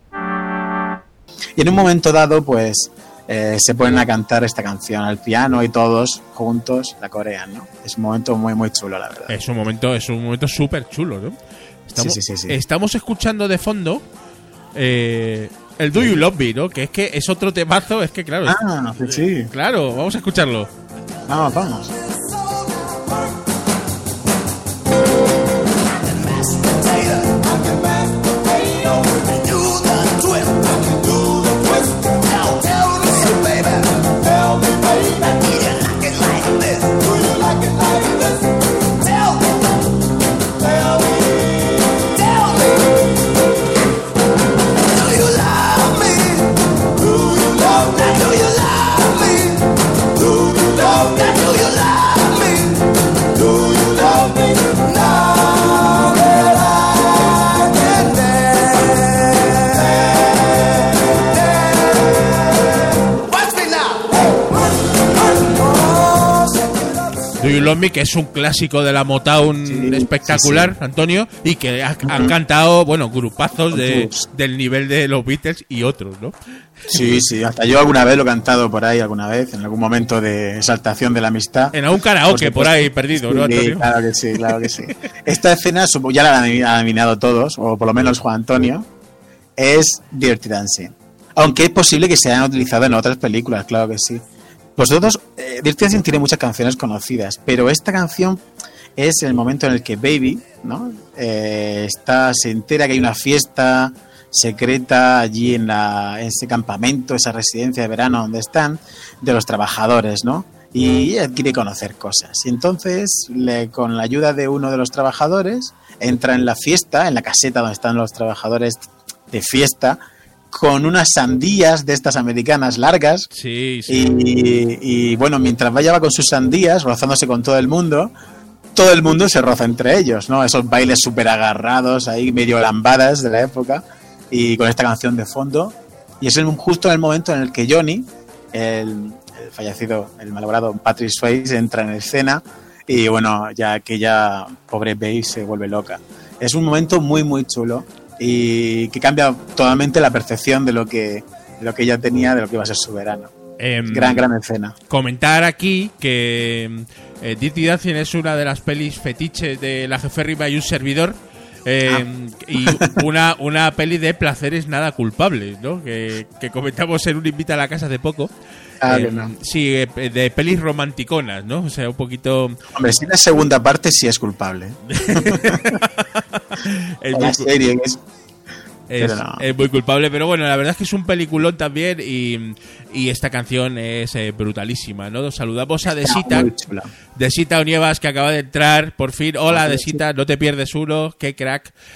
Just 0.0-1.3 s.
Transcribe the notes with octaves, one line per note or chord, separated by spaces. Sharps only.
F#3 A3 D4 G4